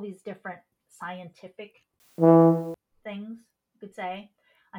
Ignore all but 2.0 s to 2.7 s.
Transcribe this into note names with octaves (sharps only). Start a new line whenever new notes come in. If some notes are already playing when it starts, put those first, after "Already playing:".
E3